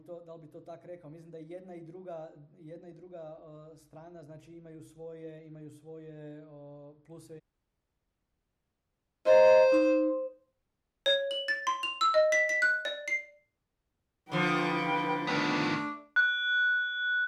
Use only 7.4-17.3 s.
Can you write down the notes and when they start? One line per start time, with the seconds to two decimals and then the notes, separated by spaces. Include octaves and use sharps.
9.25 C5 D#5 A#5
9.72 D#4 C6
11.06 C#5
11.31 F#7
11.48 A6
11.67 C6
11.83 F7
12.01 E6
12.14 D#5
12.32 B6
12.49 B6
12.62 F#6
12.85 D5
13.08 C7
14.32 D3 F3 B4 G5
15.27 D#3 A3 B3 D4
16.16 F#6